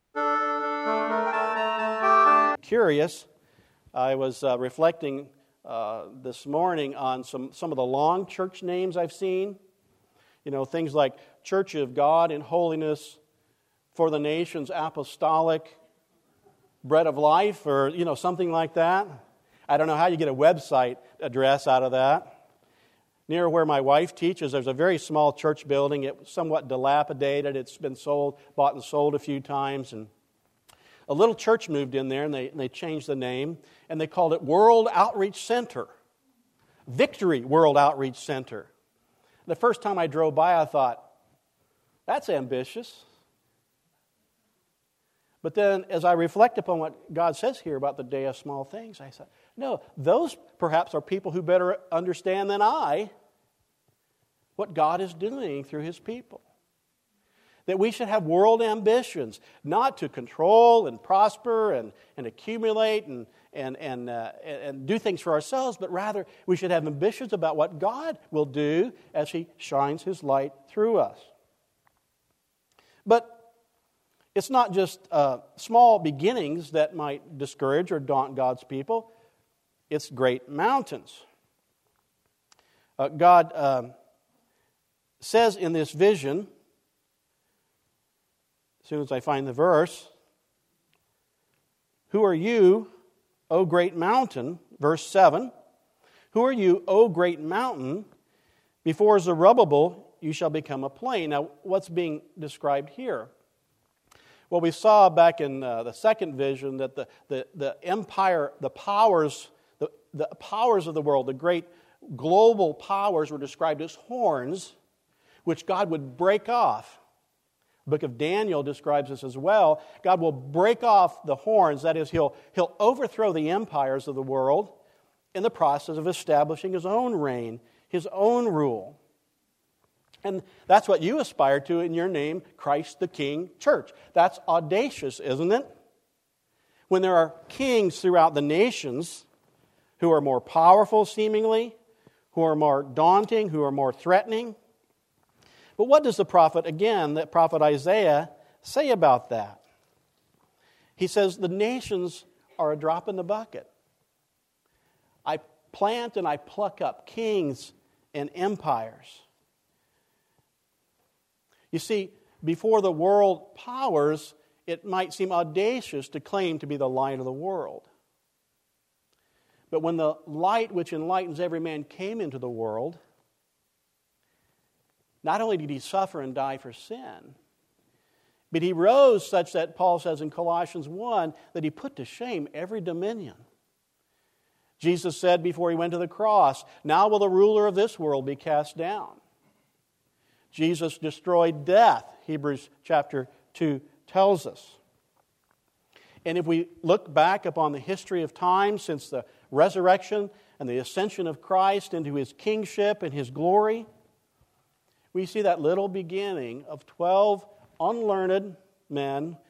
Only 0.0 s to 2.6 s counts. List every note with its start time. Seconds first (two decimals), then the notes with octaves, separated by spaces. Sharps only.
0.15 D4 A4
0.38 D4
0.62 D4
0.86 A3
1.09 A3 A#4
1.26 G5
1.32 A3 A5
1.56 A3 A#5
1.78 A3 A5
2.02 G4 G5
2.26 D4 A5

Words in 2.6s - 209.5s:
curious. I was uh, reflecting uh, this morning on some, some of the long church names I've seen. You know, things like Church of God in Holiness, For the Nations Apostolic, Bread of Life, or, you know, something like that. I don't know how you get a website address out of that. Near where my wife teaches, there's a very small church building. It's somewhat dilapidated. It's been sold, bought and sold a few times. And a little church moved in there and they, and they changed the name and they called it World Outreach Center. Victory World Outreach Center. The first time I drove by, I thought, that's ambitious. But then, as I reflect upon what God says here about the day of small things, I said, no, those perhaps are people who better understand than I what God is doing through his people. That we should have world ambitions, not to control and prosper and, and accumulate and, and, and, uh, and do things for ourselves, but rather we should have ambitions about what God will do as he shines his light through us. But it's not just uh, small beginnings that might discourage or daunt God's people, it's great mountains. Uh, God um, says in this vision, as soon as I find the verse, Who are you, O great mountain? Verse 7 Who are you, O great mountain? Before Zerubbabel, you shall become a plain. Now, what's being described here? Well, we saw back in uh, the second vision that the, the, the empire, the powers, the, powers of the world, the great global powers were described as horns which God would break off. The book of Daniel describes this as well. God will break off the horns, that is, he'll, he'll overthrow the empires of the world in the process of establishing his own reign, his own rule. And that's what you aspire to in your name, Christ the King Church. That's audacious, isn't it? When there are kings throughout the nations who are more powerful, seemingly, who are more daunting, who are more threatening, but what does the prophet, again, that prophet Isaiah, say about that? He says, The nations are a drop in the bucket. I plant and I pluck up kings and empires. You see, before the world powers, it might seem audacious to claim to be the light of the world. But when the light which enlightens every man came into the world, not only did he suffer and die for sin, but he rose such that Paul says in Colossians 1 that he put to shame every dominion. Jesus said before he went to the cross, Now will the ruler of this world be cast down. Jesus destroyed death, Hebrews chapter 2 tells us. And if we look back upon the history of time since the resurrection and the ascension of Christ into his kingship and his glory, we see that little beginning of 12 unlearned men,